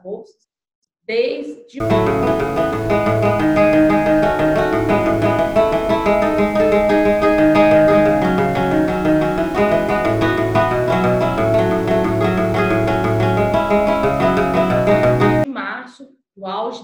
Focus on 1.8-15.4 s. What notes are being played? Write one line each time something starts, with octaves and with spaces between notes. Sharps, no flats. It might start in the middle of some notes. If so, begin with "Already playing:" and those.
Already playing: A2
F#3 A3 E4
C#3
E3 B3
C#3
E3 B3
A2
G#3 B3
A2
G#3 B3
D#3
G#3 D#4 G#4
D#3
G#3 D#4 G#4
D#3
A3 C#4 F#4
D#3
A3 C#4 F#4
A2
E3 G#3 B3
A2
E3 G#3 B3
E3
A3 E4
E3
A3 E4
G#3
D#4 A4
G#3
D#4 A4
G#3
D#4 G#4
G#3
D#4 G#4
D#3
G#3 D#4 G#4
D#3
G#3 D#4 G#4
C#3
F#3 C#4
C#3
F#3 C#4
D#3
F#3 C#4
D#3
F#3 C#4
E3
G#3 B3 F#4
E3
G#3 B3 F#4
A2
E3 B3 F#4
A2
E3 B3 F#4
B2
F#3 C#4 E4
B2
F#3 C#4 E4
A2
F#3 A3
A2
F#3 A3
A2
F#3 C#4 G#4
A2
F#3 C#4 G#4
A2
F#3 C#4
A2
F#3 C#4
G#3
C#4 E4
G#3
C#4 E4
C#3
F#3 B3 E4
C#3
F#3 B3 E4
B2
G#3 D#4 F#4
B2
G#3 D#4 F#4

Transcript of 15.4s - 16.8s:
março, do auge